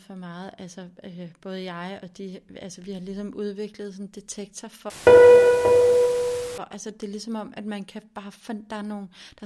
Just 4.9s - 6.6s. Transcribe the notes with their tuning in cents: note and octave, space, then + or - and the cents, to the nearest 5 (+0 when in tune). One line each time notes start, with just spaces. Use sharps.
B4 -20
B4 -15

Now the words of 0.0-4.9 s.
for meget. Altså øh, både jeg og de, altså vi har ligesom udviklet sådan en detektor for,